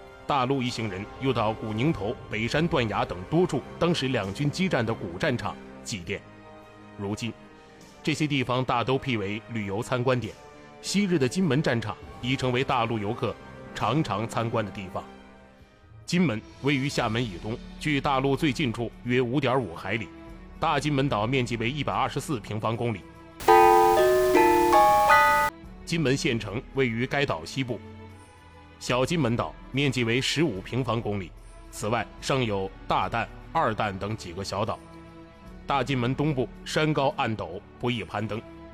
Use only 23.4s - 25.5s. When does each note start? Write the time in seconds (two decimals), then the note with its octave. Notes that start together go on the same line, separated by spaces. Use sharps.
23.48 F4 A4 G5 A5 B5
23.97 F#4 D#5
24.34 D#4 F4 A#4 A5
24.73 D#5 G#5 C#6
25.08 D5 A5 D#6 F#6 B6